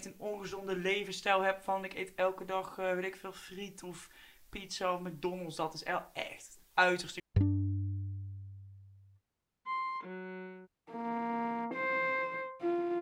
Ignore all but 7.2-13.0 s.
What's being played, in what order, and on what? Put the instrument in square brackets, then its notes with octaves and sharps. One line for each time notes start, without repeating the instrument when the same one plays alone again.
[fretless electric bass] G2 D4
[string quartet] C6
F#3
[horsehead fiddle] A#3
C5
F4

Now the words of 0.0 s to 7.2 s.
een ongezonde levensstijl heb van... Ik eet elke dag, eh, weet ik veel, friet of pizza of McDonald's. Dat is echt het uiterste.